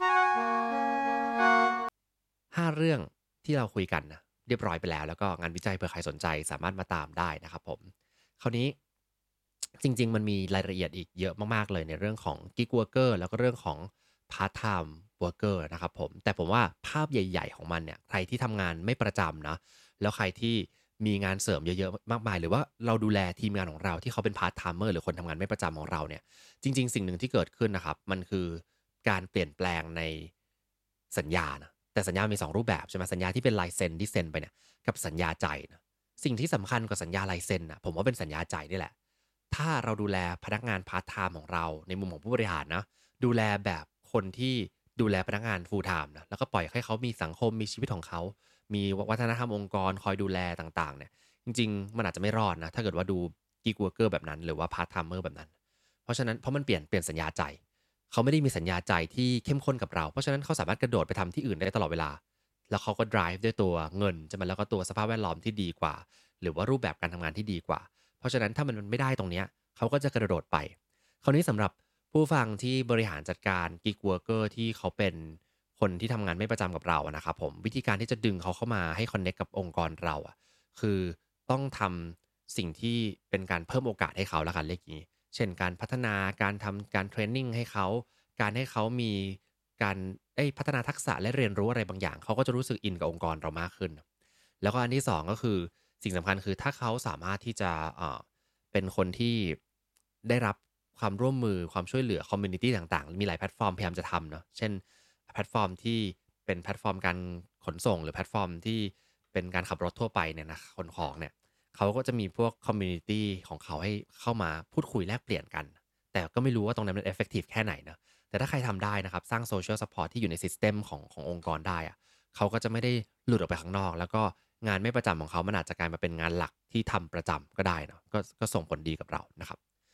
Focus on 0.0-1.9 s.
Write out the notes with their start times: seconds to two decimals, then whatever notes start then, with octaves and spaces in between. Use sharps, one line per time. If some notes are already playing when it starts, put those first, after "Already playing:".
0.01 F#4 A#5
0.08 G#5
0.16 F#5
0.21 G#5
0.36 A#3
0.70 C#4
1.05 A#3
1.38 F#4 F#5
1.73 A#3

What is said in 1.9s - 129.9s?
5 เรื่อง ที่เราคุยกันนะเรียบร้อยไปแล้ว แล้วก็งานวิจัยเผื่อใครสนใจสามารถมาตามได้นะครับผมคราวนี้ จริง ๆ มันมีรายละเอียดอีกเยอะมากๆเลยในเรื่องของ gig worker แล้วก็เรื่องของ part time worker นะครับผมแต่ผมว่าภาพใหญ่ ๆ ของมันเนี่ยใครที่ทำงานไม่ประจำนะ แล้วใครที่ มีงานเสริมเยอะๆ มากมาย หรือว่าเราดูแลทีมงานของเราที่เขาเป็น part timer หรือคนทำงานไม่ประจำของเราเนี่ย จริง ๆ สิ่งหนึ่งที่เกิดขึ้นนะครับ มันคือการเปลี่ยนแปลงใน สัญญานะแต่สัญญา มี 2 รูปแบบใช่ไหมสัญญาที่เป็นลายเซ็นที่เซ็นไปเนี่ย กับสัญญาใจนะสิ่งที่สำคัญกว่าสัญญาลายเซ็นนะผมว่าเป็นสัญญาใจนี่แหละถ้าเราดูแลพนักงานพาร์ทไทม์ของเราในมุมของผู้บริหารนะดูแลแบบคนที่ดูแลพนักงานฟูลไทม์นะแล้วก็ปล่อยให้เขามีสังคมมีชีวิตของเขามีวัฒนธรรมองค์กรคอยดูแลต่างๆ เนี่ยจริง ๆ มันอาจจะไม่รอดนะ ถ้าเกิดว่าดู gig worker แบบนั้น หรือว่า part timer แบบนั้น เพราะฉะนั้นเพราะมันเปลี่ยนเปลี่ยนสัญญาใจเขาไม่ได้มีสัญญาใจที่เข้มข้นกับเรา เพราะฉะนั้นเขาสามารถกระโดดไปทำที่อื่นได้ตลอดเวลา แล้วเขาก็ drive ด้วยตัวเงินใช่ไหมแล้วก็ตัวสภาพแวดล้อมที่ดีกว่า หรือว่ารูปแบบการทำงานที่ดีกว่าเพราะฉะนั้นถ้ามันไม่ได้ตรงเนี้ยเขาก็จะกระโดดไปคราวนี้สำหรับ ผู้ฟังที่บริหารจัดการ gig worker ที่เขาเป็น คนที่ทำงานไม่ประจำกับเราอะนะครับผมวิธีการที่จะดึงเขาเข้ามาให้ connect กับองค์กรเราอะ คือต้องทำสิ่งที่ เป็นการเพิ่มโอกาสให้เขาละกันเรียกงนี้ เช่นการพัฒนาการทำการ training ให้เขา การให้เขามีการเอ้พัฒนาทักษะและเรียนรู้อะไรบางอย่าง เขาก็จะรู้สึกอินกับองค์กรเรามากขึ้นแล้วก็อันที่สองก็คือสิ่งสำคัญคือถ้าเขาสามารถที่จะเป็นคนที่ได้รับ ความร่วมมือความช่วยเหลือ community ต่างๆ มีหลายแพลตฟอร์มพยายามจะทำเนาะเช่น แพลตฟอร์มที่เป็นแพลตฟอร์มการขนส่ง หรือแพลตฟอร์มที่เป็นการขับรถทั่วไปเนี่ยนะขนของเนี่ย เขาก็จะมีพวก community ของเขาให้เข้ามาพูดคุยแลกเปลี่ยนกัน แต่ก็ไม่รู้ว่าตรงนั้นมัน effective แค่ไหนนะ แต่ถ้าใครทำได้นะครับ สร้าง social support ที่อยู่ใน system ของขององค์กรได้อะ เขาก็จะไม่ได้หลุดออกไปข้างนอก แล้วก็งานไม่ประจำของเขามันอาจจะกลายมาเป็นงานหลักที่ทำประจำก็ได้นะก็ก็ส่งผลดีกับเรานะครับ